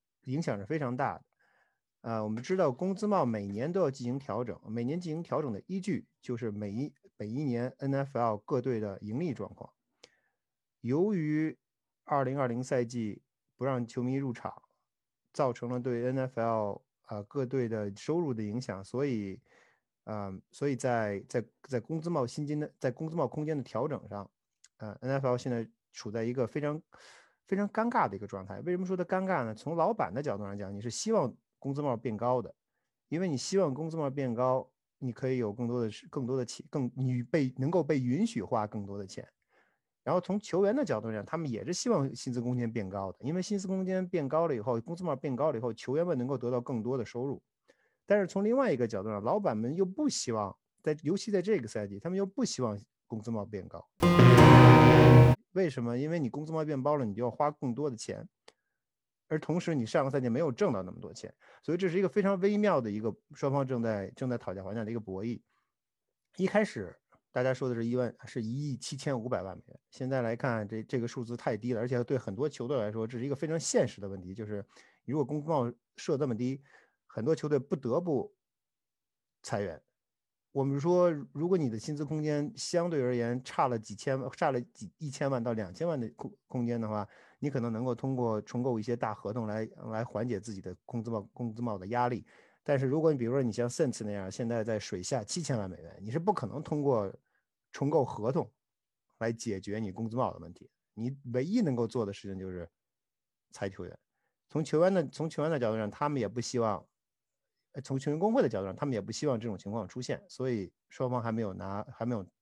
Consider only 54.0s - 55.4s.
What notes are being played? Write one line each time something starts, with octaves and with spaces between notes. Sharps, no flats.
F3
B2
D#2 A#2 D#3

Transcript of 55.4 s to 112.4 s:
为什么？因为你工资帽变高了，你就要花更多的钱，而同时你上个赛季没有挣到那么多钱，所以这是一个非常微妙的一个双方正在正在讨价还价的一个博弈。一开始大家说的是一万是一亿七千五百万美元。现在来看，这这个数字太低了，而且对很多球队来说，这是一个非常现实的问题，就是如果工资帽设这么低，很多球队不得不裁员。我们说，如果你的薪资空间相对而言差了几千万，差了几一千万到两千万的空空间的话，你可能能够通过重构一些大合同来来缓解自己的工资帽工资帽的压力。但是如果你比如说你像 s e n s e 那样，现在在水下七千万美元，你是不可能通过 重构合同来解决你工资帽的问题。你唯一能够做的事情就是裁球员。从球员的从球员的角度上，他们也不希望。从球员工会的角度上，他们也不希望这种情况出现，所以双方还没有拿，还没有，